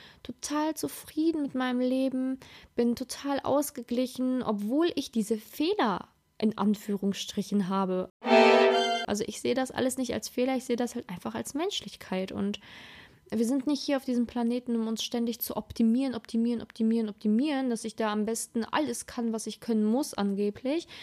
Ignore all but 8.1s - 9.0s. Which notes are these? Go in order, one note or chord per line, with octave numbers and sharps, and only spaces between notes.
A#3 B3 G4 A4 D#5 E5
F5 G6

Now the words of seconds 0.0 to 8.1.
total zufrieden mit meinem Leben, bin total ausgeglichen, obwohl ich diese Fehler in Anführungsstrichen habe.